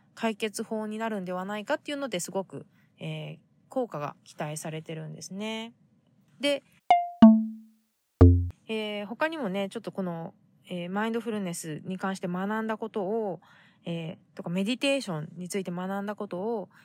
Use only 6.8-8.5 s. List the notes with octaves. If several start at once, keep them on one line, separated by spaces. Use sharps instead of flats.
F5
A3
F2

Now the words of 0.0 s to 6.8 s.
解決法になるんではないかっていうのですごく、えー、効果が期待されてるんですね。で、